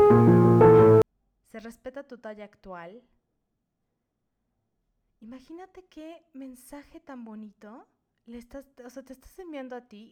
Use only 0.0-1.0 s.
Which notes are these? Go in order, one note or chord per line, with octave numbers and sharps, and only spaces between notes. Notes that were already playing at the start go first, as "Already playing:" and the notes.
Already playing: G#4
A#2
F3
A#2
E3 A4
A2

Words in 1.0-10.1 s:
Se respeta tu talla actual. Imagínate qué mensaje tan bonito le estás, o sea, te estás enviando a ti